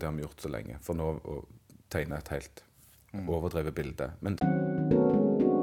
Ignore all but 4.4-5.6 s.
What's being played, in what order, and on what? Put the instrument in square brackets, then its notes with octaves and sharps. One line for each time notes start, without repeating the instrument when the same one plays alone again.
[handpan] D#3 F#3 C4 C#4 F#5
D#3
A3 B3 C#4 F#4 A4 A#4
G#3 C#4
C4 D4 F#4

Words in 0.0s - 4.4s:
det har vi gjort så lenge. For nå å tegne et helt mm. overdrevet bilde. Men